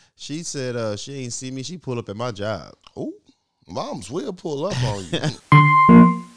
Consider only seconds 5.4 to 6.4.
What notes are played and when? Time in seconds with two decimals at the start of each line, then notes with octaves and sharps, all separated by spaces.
5.52 D3 C6
5.89 F3 A#3